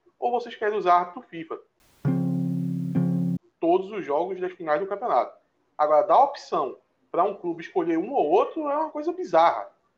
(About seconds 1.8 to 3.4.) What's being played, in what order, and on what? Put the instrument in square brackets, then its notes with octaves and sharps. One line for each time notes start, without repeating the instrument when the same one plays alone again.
[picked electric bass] C#3 F3 C4
C#3 F3 C4